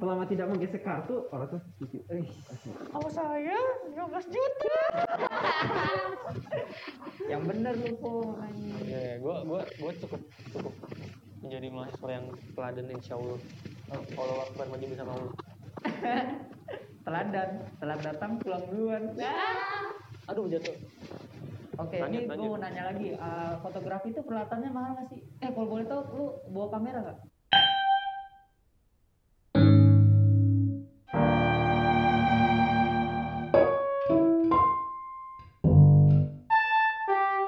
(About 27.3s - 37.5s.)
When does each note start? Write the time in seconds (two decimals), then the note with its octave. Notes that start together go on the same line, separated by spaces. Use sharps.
27.53 G5
29.55 G#2 D#3 C#4
31.13 D#1 A#2 A#3 D4 G5
33.54 C#5
34.09 E4
34.51 C6
35.64 G1
36.51 A5
37.08 G4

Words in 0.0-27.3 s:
selama tidak menggesek kartu orang tuh setuju eh. Kalau saya 15 juta. Yang bener lu po. anjing. Ya, gua gua gua cukup cukup menjadi mahasiswa yang teladan insya Allah. Kalau akbar maju bersama Allah. Teladan, telat datang pulang duluan. Aduh jatuh. Oke, Lanjut, ini gue mau nanya lagi. eh, fotografi itu peralatannya mahal nggak sih? Eh, kalau boleh tahu, lu bawa kamera nggak?